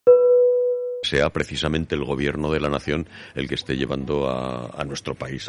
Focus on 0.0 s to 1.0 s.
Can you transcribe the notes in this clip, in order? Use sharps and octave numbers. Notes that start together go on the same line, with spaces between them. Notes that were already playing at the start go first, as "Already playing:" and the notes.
B4